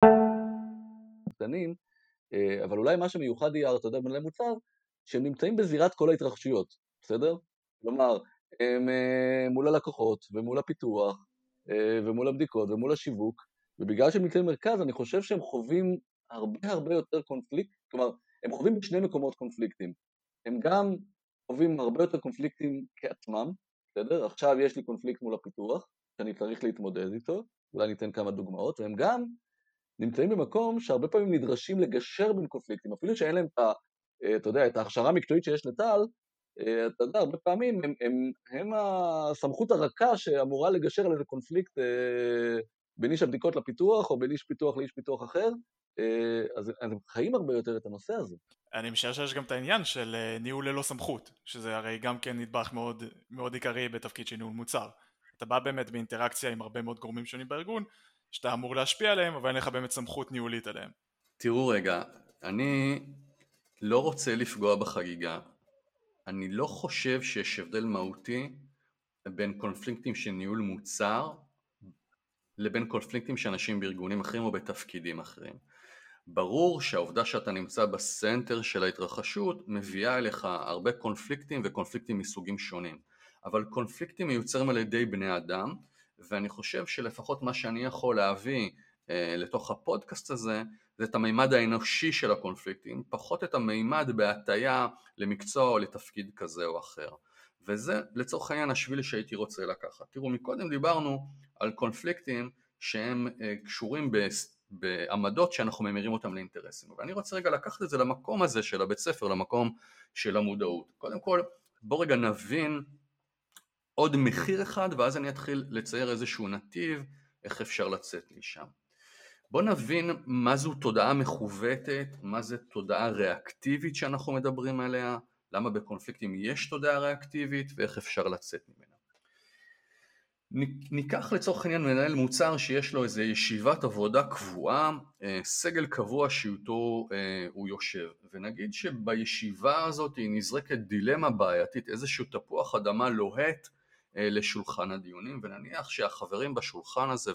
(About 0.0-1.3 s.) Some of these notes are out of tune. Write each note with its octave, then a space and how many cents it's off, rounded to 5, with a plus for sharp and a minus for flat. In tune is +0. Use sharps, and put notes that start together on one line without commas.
A3 +0 F#5 +0 A5 -5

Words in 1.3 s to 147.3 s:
קטנים, אבל אולי מה שמיוחד יהיה, אתה יודע, במנהלי מוצר, שהם נמצאים בזירת כל ההתרחשויות, בסדר? כלומר, הם אה, מול הלקוחות ומול הפיתוח אה, ומול הבדיקות ומול השיווק, ובגלל שהם נמצאים במרכז אני חושב שהם חווים הרבה הרבה יותר קונפליקט, כלומר הם חווים בשני מקומות קונפליקטים, הם גם חווים הרבה יותר קונפליקטים כעצמם, בסדר? עכשיו יש לי קונפליקט מול הפיתוח שאני צריך להתמודד איתו, אולי ניתן כמה דוגמאות, והם גם נמצאים במקום שהרבה פעמים נדרשים לגשר בין קונפליקטים, אפילו שאין להם את ה... אה, אתה יודע, את ההכשרה המקצועית שיש לטל, אה, אתה יודע, הרבה פעמים הם, הם, הם הסמכות הרכה שאמורה לגשר על איזה קונפליקט אה, בין איש הבדיקות לפיתוח, או בין איש פיתוח לאיש פיתוח אחר, אז, אז הם חיים הרבה יותר את הנושא הזה. אני משער שיש גם את העניין של ניהול ללא סמכות, שזה הרי גם כן נדבך מאוד, מאוד עיקרי בתפקיד של ניהול מוצר. אתה בא באמת באינטראקציה עם הרבה מאוד גורמים שונים בארגון, שאתה אמור להשפיע עליהם, אבל אין לך באמת סמכות ניהולית עליהם. תראו רגע, אני לא רוצה לפגוע בחגיגה. אני לא חושב שיש הבדל מהותי בין קונפליקטים של ניהול מוצר לבין קונפליקטים של אנשים בארגונים אחרים או בתפקידים אחרים. ברור שהעובדה שאתה נמצא בסנטר של ההתרחשות מביאה אליך הרבה קונפליקטים וקונפליקטים מסוגים שונים אבל קונפליקטים מיוצרים על ידי בני אדם ואני חושב שלפחות מה שאני יכול להביא אה, לתוך הפודקאסט הזה זה את המימד האנושי של הקונפליקטים, פחות את המימד בהטייה למקצוע או לתפקיד כזה או אחר. וזה לצורך העניין השביל שהייתי רוצה לקחת. תראו, מקודם דיברנו על קונפליקטים שהם אה, קשורים בעמדות שאנחנו ממירים אותם לאינטרסים. ואני רוצה רגע לקחת את זה למקום הזה של הבית ספר, למקום של המודעות. קודם כל, בוא רגע נבין עוד מחיר אחד ואז אני אתחיל לצייר איזשהו נתיב איך אפשר לצאת משם. בוא נבין מה זו תודעה מכוותת, מה זה תודעה ריאקטיבית שאנחנו מדברים עליה, למה בקונפליקטים יש תודעה ריאקטיבית ואיך אפשר לצאת ממנה. ניקח לצורך העניין מנהל מוצר שיש לו איזה ישיבת עבודה קבועה, אה, סגל קבוע שאיתו אה, הוא יושב, ונגיד שבישיבה הזאת נזרקת דילמה בעייתית, איזשהו תפוח אדמה לוהט אה, לשולחן הדיונים, ונניח שהחברים בשולחן הזה